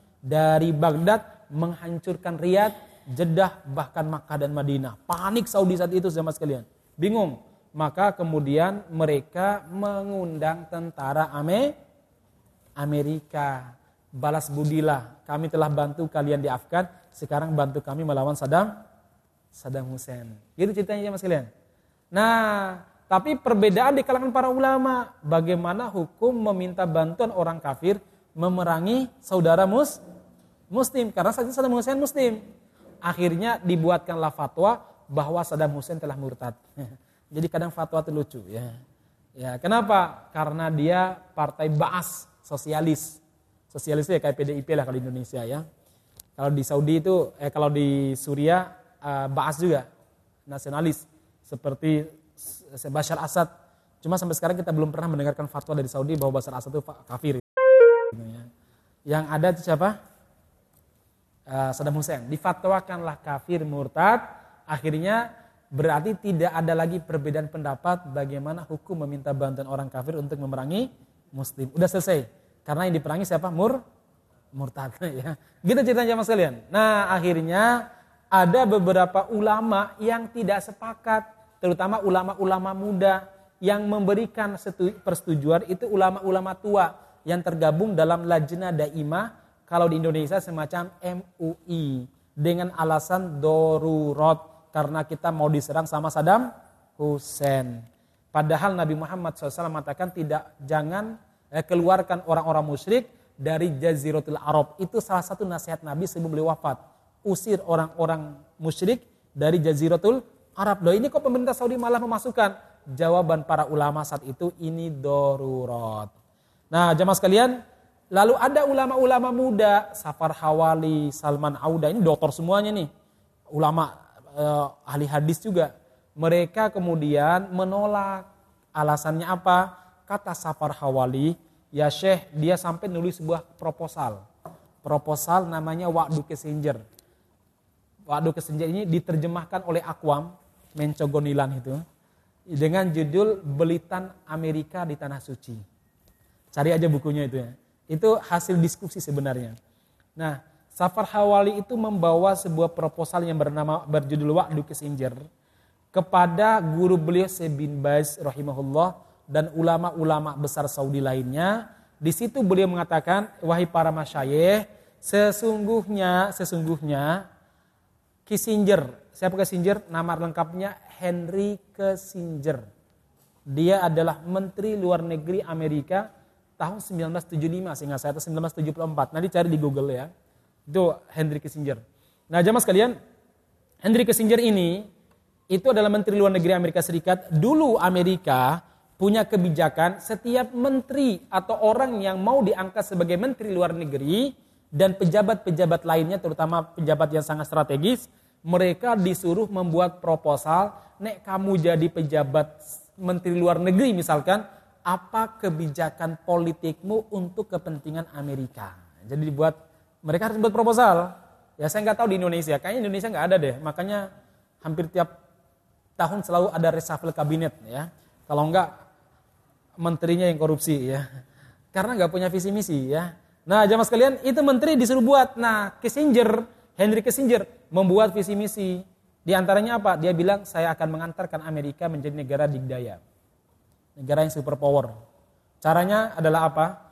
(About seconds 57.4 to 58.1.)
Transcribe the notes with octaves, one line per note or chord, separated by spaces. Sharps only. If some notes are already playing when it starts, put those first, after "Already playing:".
C5
A#4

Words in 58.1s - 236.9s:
itu ya. Yang ada itu siapa? Uh, Saddam Hussein. Difatwakanlah kafir murtad. Akhirnya berarti tidak ada lagi perbedaan pendapat bagaimana hukum meminta bantuan orang kafir untuk memerangi muslim. Udah selesai. Karena yang diperangi siapa? Mur murtad ya. Gitu ceritanya Mas kalian. Nah, akhirnya ada beberapa ulama yang tidak sepakat terutama ulama-ulama muda yang memberikan persetujuan itu ulama-ulama tua yang tergabung dalam lajnah daimah kalau di Indonesia semacam MUI dengan alasan dorurat karena kita mau diserang sama Saddam Hussein. Padahal Nabi Muhammad SAW mengatakan tidak jangan eh, keluarkan orang-orang musyrik dari Jaziratul Arab. Itu salah satu nasihat Nabi sebelum beliau wafat. Usir orang-orang musyrik dari Jaziratul Arab. Loh ini kok pemerintah Saudi malah memasukkan? Jawaban para ulama saat itu ini dorurat. Nah jamaah sekalian, lalu ada ulama-ulama muda, Safar Hawali, Salman Auda, ini dokter semuanya nih. Ulama eh, ahli hadis juga. Mereka kemudian menolak. Alasannya apa? Kata Safar Hawali, ya Syekh dia sampai nulis sebuah proposal. Proposal namanya Wakdu Kesenjer. Wakdu Kesenjer ini diterjemahkan oleh Akwam, Mencogonilan itu dengan judul Belitan Amerika di Tanah Suci. Cari aja bukunya itu ya. Itu hasil diskusi sebenarnya. Nah, Safar Hawali itu membawa sebuah proposal yang bernama berjudul Wa'du Kissinger kepada guru beliau Sebin Baz rahimahullah dan ulama-ulama besar Saudi lainnya. Di situ beliau mengatakan, wahai para masyayikh, sesungguhnya sesungguhnya Kissinger Siapa Kissinger? Nama lengkapnya Henry Kissinger. Dia adalah Menteri Luar Negeri Amerika tahun 1975 sehingga saya 1974. Nanti cari di Google ya. Itu Henry Kissinger. Nah, jamaah sekalian, Henry Kissinger ini itu adalah Menteri Luar Negeri Amerika Serikat. Dulu Amerika punya kebijakan setiap menteri atau orang yang mau diangkat sebagai menteri luar negeri dan pejabat-pejabat lainnya terutama pejabat yang sangat strategis mereka disuruh membuat proposal, nek kamu jadi pejabat menteri luar negeri misalkan, apa kebijakan politikmu untuk kepentingan Amerika. Jadi dibuat, mereka harus buat proposal. Ya saya nggak tahu di Indonesia, kayaknya Indonesia nggak ada deh. Makanya hampir tiap tahun selalu ada reshuffle kabinet ya. Kalau nggak menterinya yang korupsi ya. Karena nggak punya visi misi ya. Nah jamaah sekalian itu menteri disuruh buat. Nah Kissinger Henry Kissinger membuat visi misi. Di antaranya apa? Dia bilang saya akan mengantarkan Amerika menjadi negara digdaya. Negara yang superpower. Caranya adalah apa?